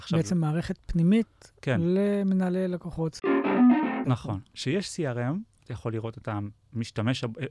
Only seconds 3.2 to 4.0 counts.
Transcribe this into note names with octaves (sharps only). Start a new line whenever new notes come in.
C#4 F4 G4
G3 C4 D4 E4 G4 G#4
B3
D4 D#4 F5
A3 C4 F#4